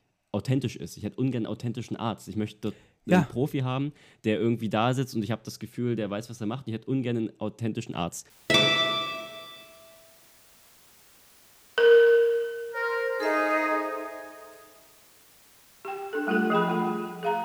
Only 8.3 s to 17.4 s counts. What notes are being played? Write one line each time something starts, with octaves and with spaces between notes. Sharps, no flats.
E5 D6
A#4
A#4 C5
D#4 G#4 A4 E5
G4 G5
D4 A4
G3 A3 F4 G4 A4
F3 G#4 G5 B5
A3 F4
G#4 F5 A#5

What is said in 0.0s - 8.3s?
authentisch ist. Ich hätte ungern einen authentischen Arzt. Ich möchte dort einen Ja. Profi haben, der irgendwie da sitzt und ich habe das Gefühl, der weiß, was er macht. Und ich hätte ungern einen authentischen Arzt.